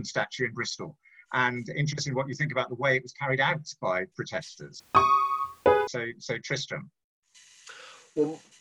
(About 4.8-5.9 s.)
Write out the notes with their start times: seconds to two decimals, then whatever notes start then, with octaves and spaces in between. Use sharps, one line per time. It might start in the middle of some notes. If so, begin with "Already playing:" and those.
4.95 C#6 D#6
5.66 G#4 B4